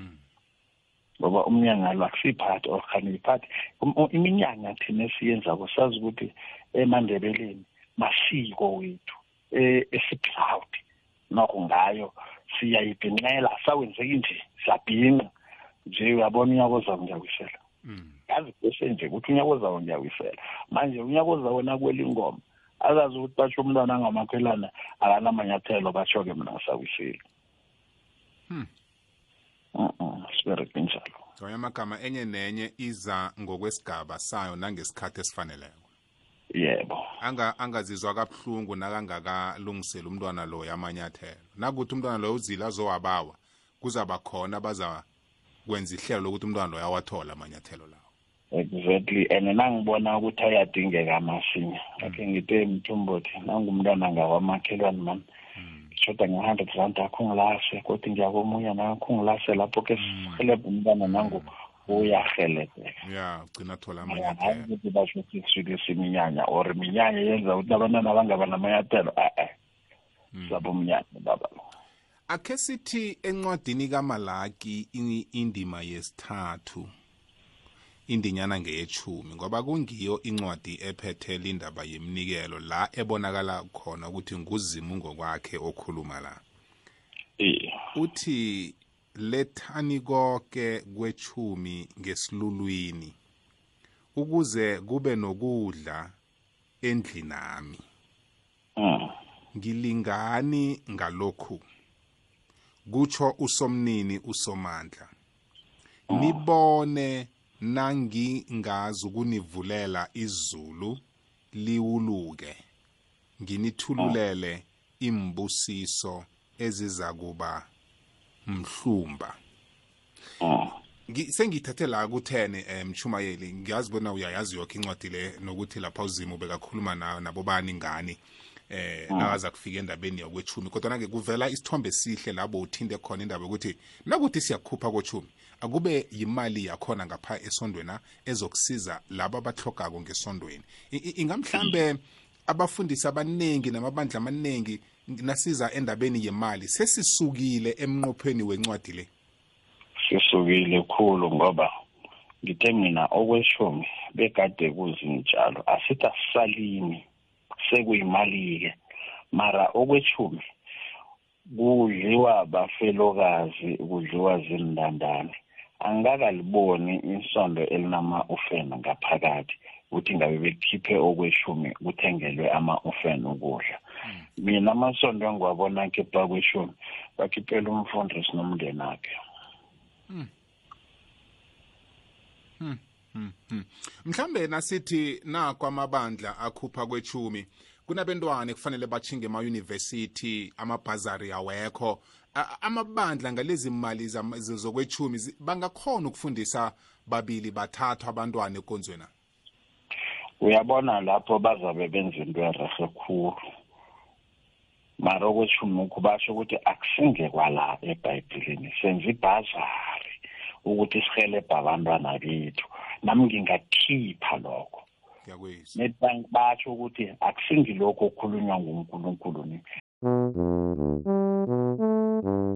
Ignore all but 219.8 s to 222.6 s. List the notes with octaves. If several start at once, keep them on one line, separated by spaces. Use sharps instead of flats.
B2
F2
D2
G3
B2
A3
G2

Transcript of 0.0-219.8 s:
ngoba umnyanya lo akusiphathi or khani iphathi iminyanya thina esiyenzako sazi ukuthi emandebeleni masiko wethu eh, esi-proud nokho ngayo siyayibhinqela sawenzeki nje siyabhinqa nje uyabona unyaka ozayo ngiyawisela yazi bese nje ukuthi unyaka ozayo ngiyawisela manje unyaka ozayo nakwela ingoma azazi ukuthi basho umntwana angamakhelana akanamanyathelo basho-ke mina ngisawisile Hmm. Mm-mm, sibereke njalo. Ngamanye amagama enye nenye iza ngokwesigaba sayo nangesikhathi esifaneleko. Yebo. Anga angazizwa kabuhlungu nakangakalungiseli umntwana lo yamanyathelo nakuthi umntwana loyo uzile azowabawa kuzaba khona baza kwenza ihlelo lokuthi umntwana loyo awathola amanyathelo lawo? Exactly. And nangibona ukuthi ayadingeka masinya akhe ngite mthumbothi nangumntwana ngakwamakhelwane mani shoda nge-hundred rand akho ngilase kodwa ngiyakomuya nakho ngilase lapho ke sihelebha umntwana nangu uyahelebheka ya ugcina athola hayi amanyathelo. ukuthi basho ukuthi kusukisa iminyanya or iminyanya yenza ukuthi abantwana bangaba namanyathelo e-e sabo umnyanya baba. lo akhe sithi encwadini kamalaki indima yesithathu indinyana ngeyechumi ngoba kungiyo incwadi ephethe indaba yeminikelo la ebonakala khona ukuthi nguzimu ngokwakhe okhuluma la. Uthi lethani konke kwechumi ngesilulwini ukuze kube nokudla endlini nami ngilingani ngalokhu? Kutsho usomnini usomandla. Nibone nangingazi ukunivulela izulu liwuluke. Nginithululele imbusiso eziza kuba mhlumba Ngi- sengiyithathe la ku-10 um mshumayeli ngiyazi bona uyayazi yonke incwadi le nokuthi lapha uzimo bekakhuluma nayo nabobani ngani. Eh nakaza kufika endabeni yakwechumi kodwa-ke kuvela isithombe sihle labo uthinte khona indaba yokuthi nakuthi siyakhupha kochumi akube yimali yakhona ngapha esondweni ezokusiza labo abahlogako ngesondweni. Ingamhlambe abafundisi abaningi namabandla amaningi nasiza endabeni yemali sesisukile emnqopheni wencwadi le? Sisukile khulu ngoba ngithe mina okweshumi bekade kuzinjalo asithi asisalimi sekuyimali-ke. Mara okweshumi kudliwa bafelokazi kudliwa zindandane angikakaliboni isondo elinama-ufeni ngaphakathi ukuthi ngabe bekhiphe okweshumi kuthengelwe ama-ufeni ukudla. Mina amasondo engiwabona khipha kweshumi bakhiphela umfundisi nomndeni akhe Hmm. Hmm, hmm, hmm. mhlambe nasithi nakho amabandla akhupha kwechumi kunabentwana ekufanele bachinge emayunivesithi amabhazari awekho A- amabandla ngalezi mali zam- z- zokwechumi zi- bangakhona ukufundisa babili bathathu abantwana ekonzweni uyabona lapho bazabe benza into erehe khulu mara okweshumi ukhu basho ukuthi akusinge kwala ebhayibhilini senza ibhazari ukuthi sihelebhe abantwana bethu. Nami ngingakhipha lokho. Nedbank basho ukuthi akusingilokho okukhulunywa ngunkulunkulu ni.